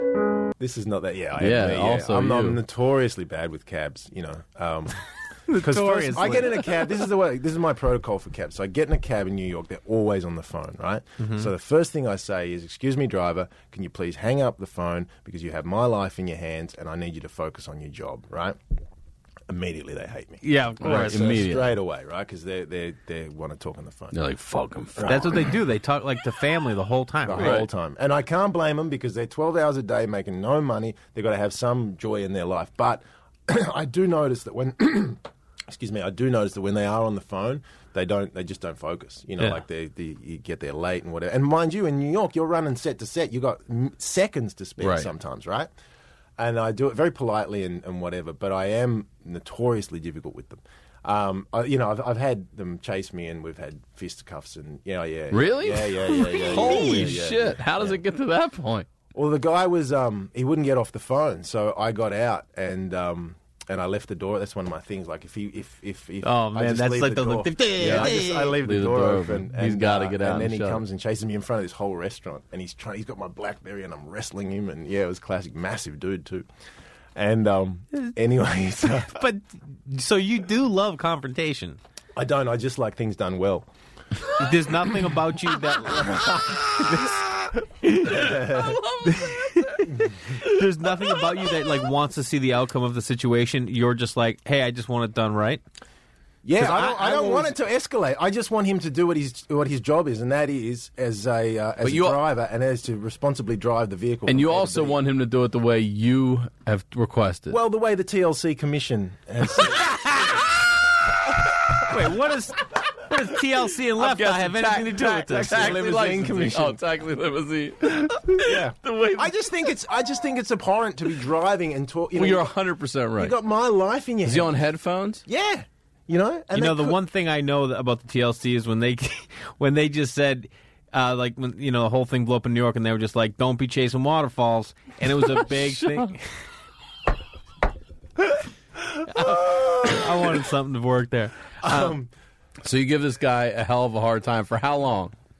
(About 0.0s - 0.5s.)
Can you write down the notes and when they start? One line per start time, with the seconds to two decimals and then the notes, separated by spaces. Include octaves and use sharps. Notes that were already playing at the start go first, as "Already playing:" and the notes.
Already playing: C#4 B4
0.15 G#3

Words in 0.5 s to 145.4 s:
This is not that. Yeah, I Yeah, am, also I'm, I'm you. notoriously bad with cabs. You know, um, because first I Notoriously. get in a cab. This is the way. This is my protocol for cabs. So I get in a cab in New York. They're always on the phone, right? Mhm. So the first thing I say is, "Excuse me, driver. Can you please hang up the phone because you have my life in your hands and I need you to focus on your job." Right? Immediately they hate me. Yeah, of Right, so Immediately. straight away, right? Because they they they want to talk on the phone. They're like, "Fuck 'em." That's what they do. They talk like to family the whole time. the whole time. And I can't blame them because they're 12 hours a day making no money. They've got to have some joy in their life. But I do notice that when, excuse me, I do notice that when they are on the phone, they don't, they just don't focus. You know, Yeah. like they, they, you get there late and whatever. And mind you, in New York, you're running set to set. You've got seconds to spare Right. sometimes, right? And I do it very politely and, and whatever, but I am notoriously difficult with them. Um, I, you know, I've, I've had them chase me, and we've had fisticuffs, and yeah, yeah, Really? yeah, yeah, yeah, yeah, yeah, Holy yeah, shit! How does it get to that point? Well, the guy was um, he wouldn't get off the phone, so I got out and um, and I left the door. That's one of my things. Like if he if if, if Oh, man, that's like the the- door. the- yeah, I, just, I leave, Leave the, door, open. He's and, he's gotta uh, get out and then he shut it. comes and chases me in front of this whole restaurant, and he's trying. He's got my BlackBerry, and I'm wrestling him, and yeah, it was classic, massive dude too. And um, anyway, so But so you do love confrontation. I don't. I just like things done well. There's nothing about you that. I love that. There's nothing about you that like wants to see the outcome of the situation. You're just like, hey, I just want it done right. Yeah, I don't, I, I- I don't want it to escalate. I just want him to do what his what his job is, and that is as a uh, as But a you- driver and as to responsibly drive the vehicle. And you also B. want him to do it the way you have requested. well the way the TLC Commission has. Wait, what is what does TLC and Left Eye have anything to do with this? taxi limousine commission. Oh, taxi limousine. yeah, I just think it's I just think it's abhorrent to be driving and talk. You well, know, you're 100% right. You got my life in your. Is he hands. on headphones? Yeah, you know. And you know, the could- one thing I know th- about the TLC is when they when they just said. Uh, like when you know the whole thing blew up in New York, and they were just like, "Don't be chasing waterfalls," and it was a big thing. I wanted something to work there. Um, So you give this guy a hell of a hard time for how long?